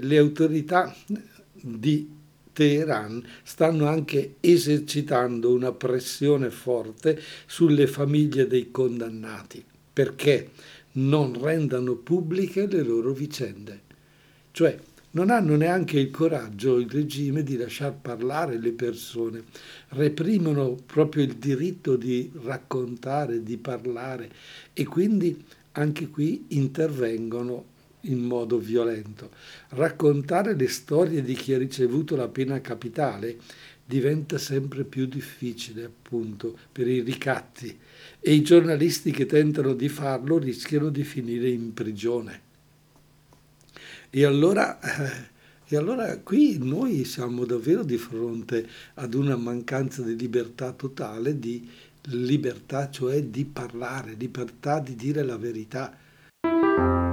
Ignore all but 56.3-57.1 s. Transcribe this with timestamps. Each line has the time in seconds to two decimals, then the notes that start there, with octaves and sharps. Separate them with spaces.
56.44 E4
56.63 G4
56.77 F2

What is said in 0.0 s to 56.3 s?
le autorità di Teheran stanno anche esercitando una pressione forte sulle famiglie dei condannati perché non rendano pubbliche le loro vicende. Cioè, non hanno neanche il coraggio, il regime, di lasciar parlare le persone, reprimono proprio il diritto di raccontare, di parlare e quindi anche qui intervengono in modo violento. Raccontare le storie di chi ha ricevuto la pena capitale diventa sempre più difficile, appunto, per i ricatti e i giornalisti che tentano di farlo rischiano di finire in prigione. E allora, eh, e allora qui noi siamo davvero di fronte ad una mancanza di libertà totale, di libertà cioè di parlare, libertà di dire la verità.